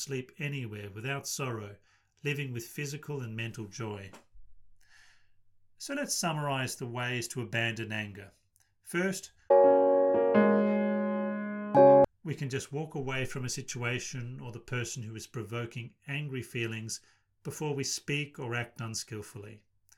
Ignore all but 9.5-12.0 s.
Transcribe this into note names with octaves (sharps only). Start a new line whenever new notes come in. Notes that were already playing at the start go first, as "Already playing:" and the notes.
Already playing: A#3 F#4 C#5 G#5
C#4
A#3
G#3
C#3 F#4 C#5 G#5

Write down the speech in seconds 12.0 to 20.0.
we can just walk away from a situation or the person who is provoking angry feelings before we speak or act unskillfully.